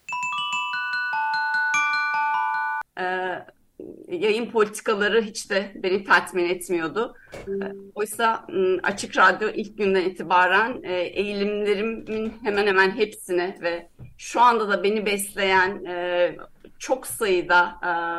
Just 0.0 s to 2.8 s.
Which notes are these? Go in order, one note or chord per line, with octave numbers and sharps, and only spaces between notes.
B5 E7
E7
D6
F#7
B5 E7
F#6
F#6
A5
F#6
F#6
D6 D7
F#6
A5
B5
F#6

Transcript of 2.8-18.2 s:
e, yayın politikaları hiç de beni tatmin etmiyordu. E, oysa Açık Radyo ilk günden itibaren e, eğilimlerimin hemen hemen hepsine ve şu anda da beni besleyen e, çok sayıda